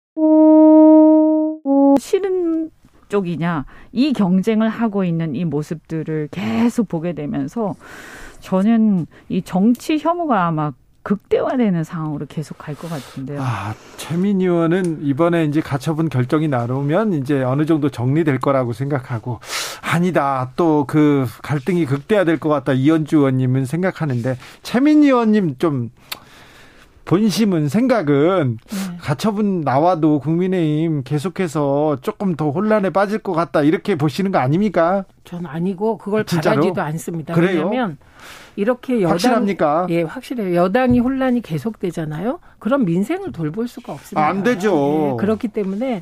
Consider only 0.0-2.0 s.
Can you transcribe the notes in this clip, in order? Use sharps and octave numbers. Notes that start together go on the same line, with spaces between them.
D#4
C#4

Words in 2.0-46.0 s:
싫은 쪽이냐, 이 경쟁을 하고 있는 이 모습들을 계속 보게 되면서 저는 이 정치 혐오가 아마 극대화되는 상황으로 계속 갈것 같은데요. 아, 최민 의원은 이번에 이제 가처분 결정이 나오면 이제 어느 정도 정리될 거라고 생각하고 아니다. 또그 갈등이 극대화될 것 같다. 이현주 의원님은 생각하는데 최민 의원님 좀 본심은 생각은 네. 가처분 나와도 국민의힘 계속해서 조금 더 혼란에 빠질 것 같다 이렇게 보시는 거 아닙니까? 전 아니고 그걸 진짜로? 바라지도 않습니다. 그래요? 왜냐하면 이렇게 여당 확실합니까? 예, 확실해요. 여당이 혼란이 계속되잖아요. 그럼 민생을 돌볼 수가 없습니다. 안 되죠. 예, 그렇기 때문에